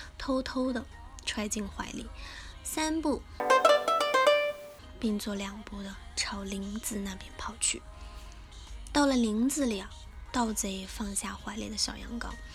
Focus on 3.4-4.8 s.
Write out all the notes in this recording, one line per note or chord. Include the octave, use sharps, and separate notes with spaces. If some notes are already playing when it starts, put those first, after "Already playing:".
Already playing: D3 G3 B3
C5
E5
D5
E5
D5
C5
D5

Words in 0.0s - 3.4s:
偷偷的揣进怀里，三步